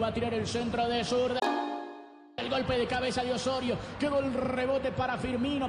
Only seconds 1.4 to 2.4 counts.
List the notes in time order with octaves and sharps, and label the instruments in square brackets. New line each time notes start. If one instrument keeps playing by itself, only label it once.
[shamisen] D4 F4 G#4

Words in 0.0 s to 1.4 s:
Va a tirar el centro de zurda.